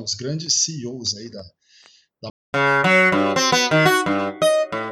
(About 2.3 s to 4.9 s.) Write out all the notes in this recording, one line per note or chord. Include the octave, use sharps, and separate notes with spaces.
C#3
F#3
G2
C4
B3
D#3
F#4
G2
D#5
A2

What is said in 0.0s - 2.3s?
os grandes CEOs aí da, da